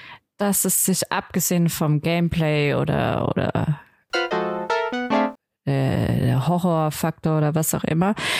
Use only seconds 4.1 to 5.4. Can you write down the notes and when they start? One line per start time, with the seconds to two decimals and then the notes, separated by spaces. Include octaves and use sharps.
4.13 F4 B4 C5 F#5 B5 F6
4.31 F3 G#3 F#4 A4 C5 D#5
4.70 A4 A#4 E5
4.92 B3 F#5
5.10 A3 C4 D4 G#4 E5 F5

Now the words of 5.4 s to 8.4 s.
äh, der Horrorfaktor oder was auch immer,